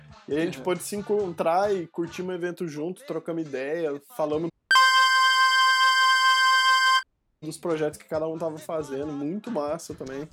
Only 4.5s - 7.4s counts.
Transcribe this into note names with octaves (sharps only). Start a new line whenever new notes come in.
C6 G6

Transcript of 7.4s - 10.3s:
dos projetos que cada um tava fazendo, muito massa também.